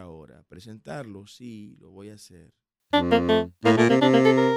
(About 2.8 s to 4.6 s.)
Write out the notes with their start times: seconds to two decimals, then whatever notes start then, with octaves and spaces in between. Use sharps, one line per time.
2.93 F2 D4
3.11 A#3
3.29 A3
3.65 A2 A#3
3.77 A#2 A3
3.89 C3 A#3
4.01 C3 D4
4.13 A#3
4.25 A4
4.37 A#4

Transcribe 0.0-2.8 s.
ahora, presentarlo, sí, lo voy a hacer,